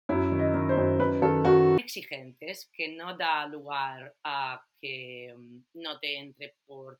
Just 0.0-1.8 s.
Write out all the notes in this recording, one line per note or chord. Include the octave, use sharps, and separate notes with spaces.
F#2 E4
D#3
D#5
D#3
C5
F#2
F#2 B4
D#3 A4
D#3 F#4